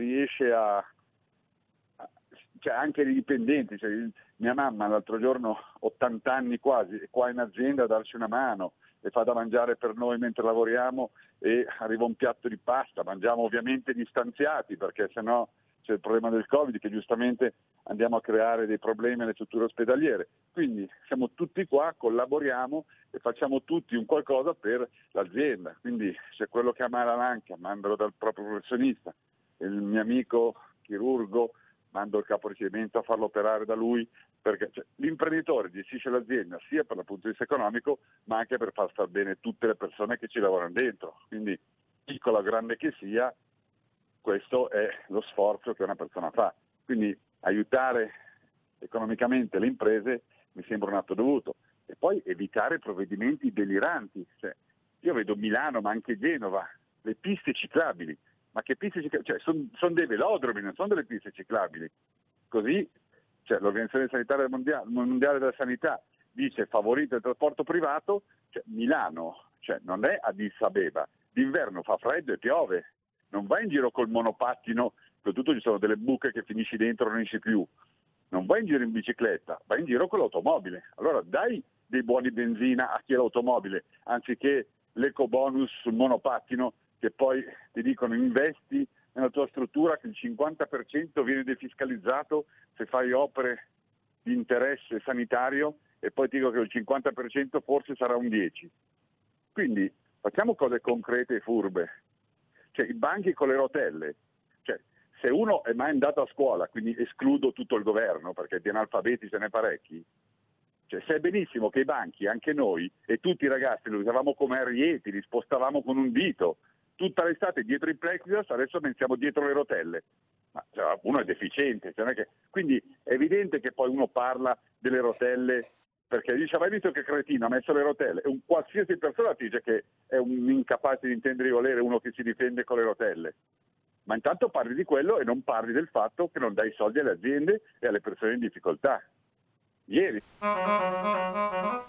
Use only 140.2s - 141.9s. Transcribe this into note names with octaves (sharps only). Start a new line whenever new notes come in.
G#3
F#3
G#3
F#3
F#3
G#3
F#3
G#3
F#3
G#3
B3